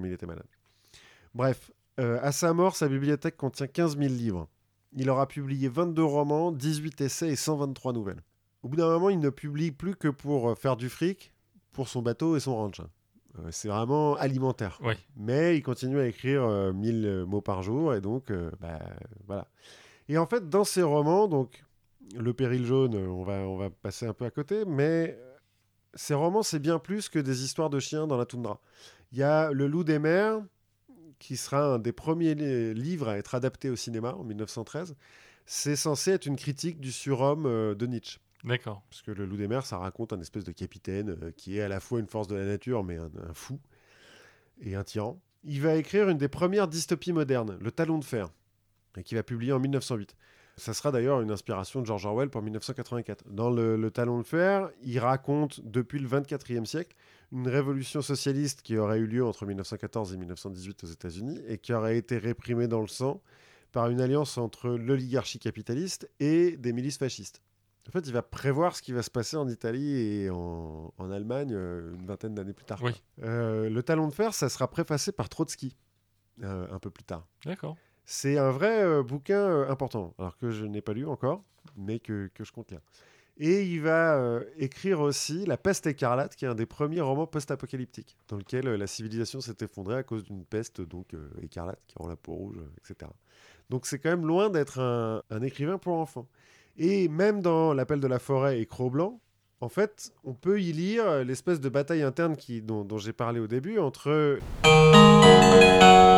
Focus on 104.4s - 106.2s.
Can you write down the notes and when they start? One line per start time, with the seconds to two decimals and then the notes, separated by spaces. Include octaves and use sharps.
104.64 D#3 G5
104.93 G#3 A#5
105.22 F#2 B5
105.42 A5
105.52 F#2
105.61 G#5
105.81 F#3 F#5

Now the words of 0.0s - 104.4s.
il était malade. Bref, euh, à sa mort, sa bibliothèque contient 15 000 livres. Il aura publié 22 romans, 18 essais et 123 nouvelles. Au bout d'un moment, il ne publie plus que pour faire du fric, pour son bateau et son ranch. Euh, C'est vraiment alimentaire. Ouais. Mais il continue à écrire euh, 1000 euh, mots par jour, et donc, euh, bah, voilà. Et en fait, dans ses romans, donc, Le Péril Jaune, euh, on va, on va passer un peu à côté, mais euh, ces romans, c'est bien plus que des histoires de chiens dans la toundra. Il y a Le Loup des mers, qui sera un des premiers li- livres à être adapté au cinéma en 1913. C'est censé être une critique du surhomme euh, de Nietzsche. D'accord. Parce que le loup des mers, ça raconte un espèce de capitaine euh, qui est à la fois une force de la nature, mais un, fou et un tyran. Il va écrire une des premières dystopies modernes, Le Talon de Fer, et qui va publier en 1908. Ça sera d'ailleurs une inspiration de George Orwell pour 1984. Dans le, Le Talon de Fer, il raconte depuis le 24e siècle une révolution socialiste qui aurait eu lieu entre 1914 et 1918 aux États-Unis et qui aurait été réprimée dans le sang par une alliance entre l'oligarchie capitaliste et des milices fascistes. En fait, il va prévoir ce qui va se passer en Italie et en, en Allemagne euh, une vingtaine d'années plus tard. Oui. Euh, le talon de fer, ça sera préfacé par Trotsky euh, un peu plus tard. D'accord. C'est un vrai bouquin important, alors que je n'ai pas lu encore, mais que, que je compte lire. Et il va écrire aussi La peste écarlate, qui est un des premiers romans post-apocalyptiques, dans lequel la civilisation s'est effondrée à cause d'une peste donc écarlate qui rend la peau rouge, etc. Donc c'est quand même loin d'être un, un écrivain pour enfants. Et même dans L'appel de la forêt et Cro-Blanc, en fait, on peut y lire euh, l'espèce de bataille interne qui, dont, dont j'ai parlé au début entre